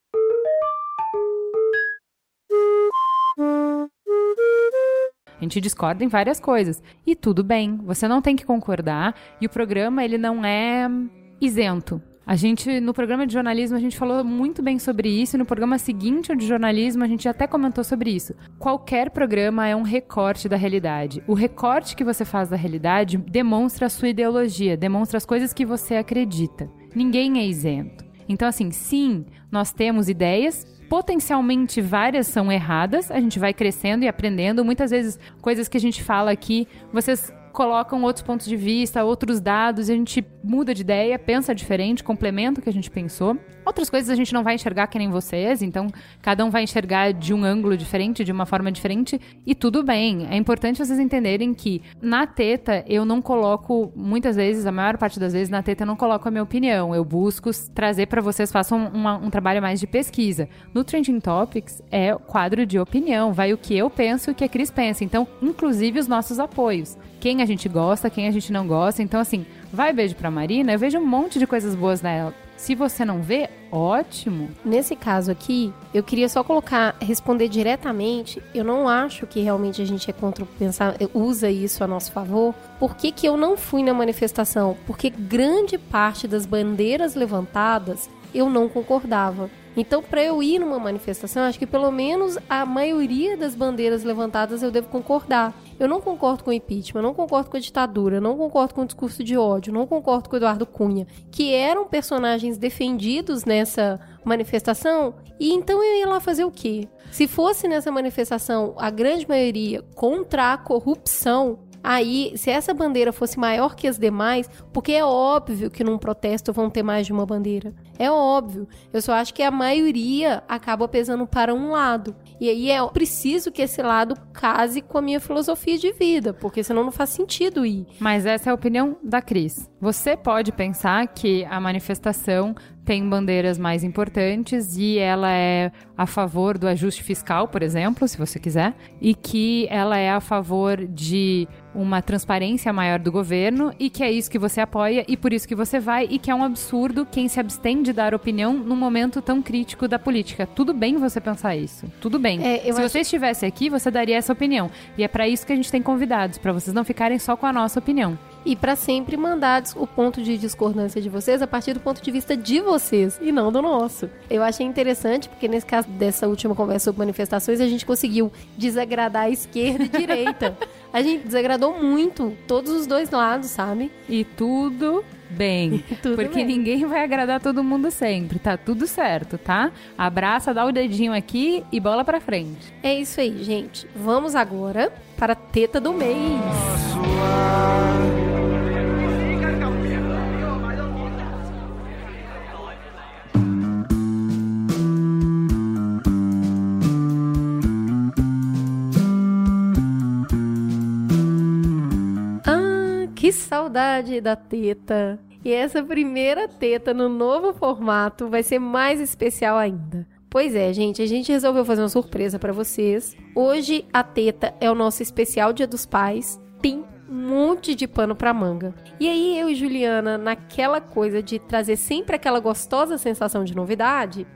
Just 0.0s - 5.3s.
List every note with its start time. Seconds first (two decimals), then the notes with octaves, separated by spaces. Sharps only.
0.14 A4
0.30 A#4
0.45 D#5
0.62 D6
0.99 A5
1.14 G#4
1.54 A4
1.73 G#6
2.51 G#4
2.92 C6
3.38 D4
4.07 G#4
4.37 A#4
4.72 C5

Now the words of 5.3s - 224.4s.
A gente discorda em várias coisas. E tudo bem, você não tem que concordar. E o programa, ele não é isento. A gente, no programa de jornalismo, a gente falou muito bem sobre isso. No programa seguinte, o de jornalismo, a gente até comentou sobre isso. Qualquer programa é um recorte da realidade. O recorte que você faz da realidade demonstra a sua ideologia, demonstra as coisas que você acredita. Ninguém é isento. Então, assim, sim, nós temos ideias, potencialmente várias são erradas, a gente vai crescendo e aprendendo. Muitas vezes, coisas que a gente fala aqui, vocês colocam outros pontos de vista, outros dados, e a gente muda de ideia, pensa diferente, complementa o que a gente pensou. Outras coisas a gente não vai enxergar que nem vocês, então cada um vai enxergar de um ângulo diferente, de uma forma diferente, e tudo bem. É importante vocês entenderem que na teta eu não coloco, muitas vezes, a maior parte das vezes, na teta eu não coloco a minha opinião. Eu busco trazer para vocês, façam um trabalho mais de pesquisa. No Trending Topics é quadro de opinião, vai o que eu penso e o que a Cris pensa. Então, inclusive os nossos apoios. Quem a gente gosta, quem a gente não gosta. Então, assim, vai beijo pra Marina, eu vejo um monte de coisas boas nela. Se você não vê, ótimo. Nesse caso aqui, eu queria só colocar, responder diretamente. Eu não acho que realmente a gente é contra pensar, usa isso a nosso favor. Por que, que eu não fui na manifestação? Porque grande parte das bandeiras levantadas eu não concordava. Então, para eu ir numa manifestação, acho que pelo menos a maioria das bandeiras levantadas eu devo concordar. Eu não concordo com o impeachment, não concordo com a ditadura, não concordo com o discurso de ódio, não concordo com o Eduardo Cunha, que eram personagens defendidos nessa manifestação. E então eu ia lá fazer o quê? Se fosse nessa manifestação a grande maioria contra a corrupção, Aí, se essa bandeira fosse maior que as demais, porque é óbvio que num protesto vão ter mais de uma bandeira. É óbvio. Eu só acho que a maioria acaba pesando para um lado. E aí é preciso que esse lado case com a minha filosofia de vida, porque senão não faz sentido ir. Mas essa é a opinião da Cris. Você pode pensar que a manifestação tem bandeiras mais importantes e ela é a favor do ajuste fiscal, por exemplo, se você quiser, e que ela é a favor de uma transparência maior do governo e que é isso que você apoia e por isso que você vai e que é um absurdo quem se abstém de dar opinião num momento tão crítico da política. Tudo bem você pensar isso. Tudo bem. É, se acho- você estivesse aqui, você daria essa opinião. E é para isso que a gente tem convidados, para vocês não ficarem só com a nossa opinião. E para sempre mandar o ponto de discordância de vocês a partir do ponto de vista de vocês e não do nosso. Eu achei interessante porque nesse caso dessa última conversa sobre manifestações a gente conseguiu desagradar a esquerda e direita. A gente desagradou muito todos os dois lados, sabe? E tudo bem. Tudo porque bem. ninguém vai agradar todo mundo sempre. Tá tudo certo, tá? Abraça, dá o dedinho aqui e bola pra frente. É isso aí, gente. Vamos agora para teta do mês. Ah, que saudade da teta. E essa primeira teta no novo formato vai ser mais especial ainda. Pois é, gente, a gente resolveu fazer uma surpresa pra vocês. Hoje a teta é o nosso especial Dia dos Pais. Tem um monte de pano pra manga. E aí eu e Juliana, naquela coisa de trazer sempre aquela gostosa sensação de novidade,